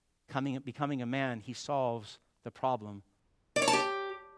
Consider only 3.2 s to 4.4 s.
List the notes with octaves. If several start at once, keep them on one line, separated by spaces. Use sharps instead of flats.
D5
C#5
A5
G4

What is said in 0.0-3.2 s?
coming becoming a man, he solves the problem